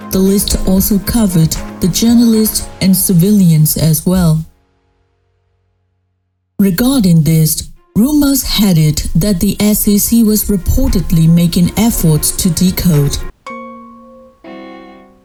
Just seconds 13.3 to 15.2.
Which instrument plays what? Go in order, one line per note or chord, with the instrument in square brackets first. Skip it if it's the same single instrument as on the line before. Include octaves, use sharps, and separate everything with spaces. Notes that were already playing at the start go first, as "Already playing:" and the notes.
[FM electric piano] A#3 C5 [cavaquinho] C#6
[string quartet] G3 C4 F#4 [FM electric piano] E4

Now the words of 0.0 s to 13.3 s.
The list also covered the journalists and civilians as well. Regarding this, rumors had it that the SEC was reportedly making efforts to decode